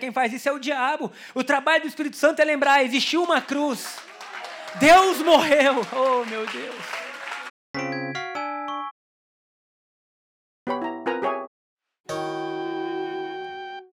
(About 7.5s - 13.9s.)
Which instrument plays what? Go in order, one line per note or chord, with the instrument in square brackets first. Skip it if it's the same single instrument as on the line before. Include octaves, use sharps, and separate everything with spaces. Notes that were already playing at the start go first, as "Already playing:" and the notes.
[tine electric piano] C#3 C4 F4 [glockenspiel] B6 D7
[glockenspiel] G#6
[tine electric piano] F#4 F5 B6
[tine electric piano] D4 [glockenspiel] G#5 E6
[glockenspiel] C#6
[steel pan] B3 G4 C#5 B5
E4 A#5
C4 F4 A#4 B4 G#5 A#5
G4 G#4 C#5 E5 G#5
[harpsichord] D#3 C#5 [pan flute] E4 [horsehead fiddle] F#4 [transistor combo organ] G5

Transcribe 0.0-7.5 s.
Quem faz isso é o diabo. O trabalho do Espírito Santo é lembrar: existiu uma cruz. Deus morreu. Oh, meu Deus.